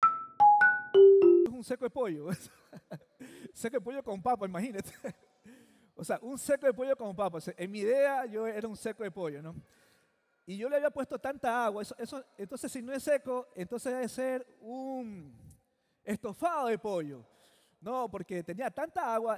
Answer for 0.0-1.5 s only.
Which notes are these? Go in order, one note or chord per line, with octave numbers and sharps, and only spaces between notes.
E6
G#5
F#6
G4
F4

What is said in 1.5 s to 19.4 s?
es un seco de pollo. seco de pollo con papa, imagínate. o sea, un seco de pollo con papa. En mi idea yo era un seco de pollo, ¿no? Y yo le había puesto tanta agua. Eso, entonces, si no es seco, entonces debe ser un estofado de pollo. No, porque tenía tanta agua,